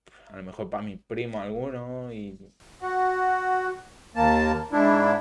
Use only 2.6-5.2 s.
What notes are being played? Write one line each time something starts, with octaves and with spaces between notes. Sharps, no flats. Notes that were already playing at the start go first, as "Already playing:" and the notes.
F#4
D#2 A#3 A5
G#2 D4 E4